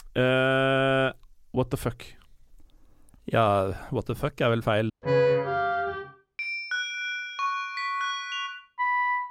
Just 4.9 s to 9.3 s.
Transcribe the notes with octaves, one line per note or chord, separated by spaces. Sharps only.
C#3 B4
G4 F5
D7
F#6
C#6
B6
F#6
F7
B5